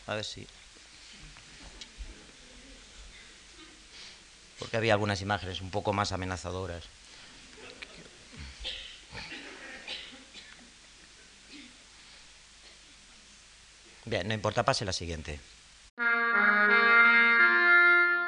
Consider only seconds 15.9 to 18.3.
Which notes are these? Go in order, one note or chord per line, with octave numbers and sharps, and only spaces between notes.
A#3
G#3
A#3
A#3
F4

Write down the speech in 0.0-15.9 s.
A ver si. Porque había algunas imágenes un poco más amenazadoras. Bien, no importa, pase la siguiente.